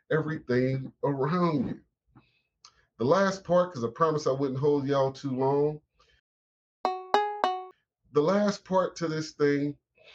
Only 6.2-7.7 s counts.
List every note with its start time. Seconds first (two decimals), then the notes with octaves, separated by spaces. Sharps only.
6.85 F#4
7.14 G#4
7.44 F#4